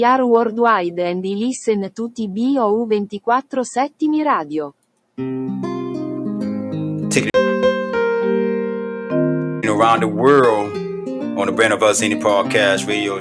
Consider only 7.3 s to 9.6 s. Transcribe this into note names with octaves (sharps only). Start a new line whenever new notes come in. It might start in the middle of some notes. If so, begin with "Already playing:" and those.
G3 A#3 G4 C5
C5
A#4
G3 A#3 G4
D#3 C4 F4 D#5